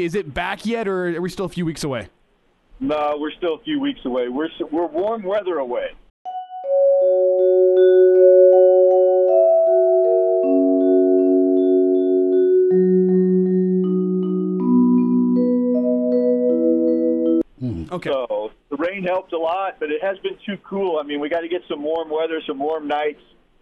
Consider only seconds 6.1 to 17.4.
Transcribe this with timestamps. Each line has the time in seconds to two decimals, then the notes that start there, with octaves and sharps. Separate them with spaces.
6.25 F#5
6.64 C#5
7.01 F#4
7.39 F#4
7.77 F#4
8.15 C#5
8.53 F#5
8.91 F#5
9.28 E5
9.67 F#4
10.04 A#4
10.43 C#4
10.81 F#4
11.19 C#4
11.57 F#4
11.95 F#4
12.33 F#4
12.71 F#3
13.09 F#3
13.46 F#3
13.84 D#4
14.23 D#4
14.60 B3
14.98 B3
15.36 B4
15.74 D#5
16.12 B4
16.50 E4
16.88 B4
17.26 E4